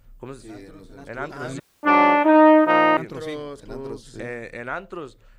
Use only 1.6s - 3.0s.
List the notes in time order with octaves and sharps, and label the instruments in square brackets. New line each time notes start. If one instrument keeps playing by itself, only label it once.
[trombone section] G#2 F#3 D4
D#4
A#2 F3 D#4